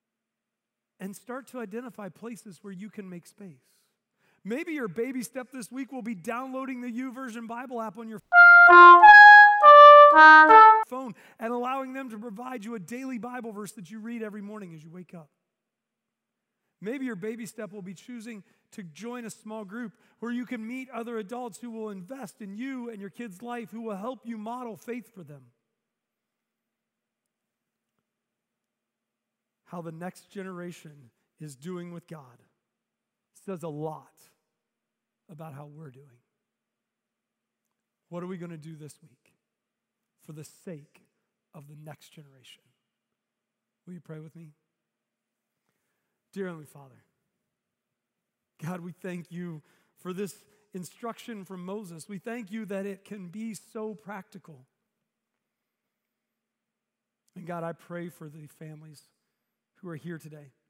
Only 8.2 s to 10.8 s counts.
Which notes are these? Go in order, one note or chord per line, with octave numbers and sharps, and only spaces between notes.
F5
F4
G#5
D5
D#4
A4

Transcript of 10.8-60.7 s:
phone and allowing them to provide you a daily Bible verse that you read every morning as you wake up. Maybe your baby step will be choosing to join a small group where you can meet other adults who will invest in you and your kid's life, who will help you model faith for them. How the next generation is doing with God says a lot about how we're doing. What are we going to do this week for the sake of the next generation? Will you pray with me? Dear Heavenly Father, God, we thank you for this instruction from Moses. We thank you that it can be so practical. And God, I pray for the families who are here today.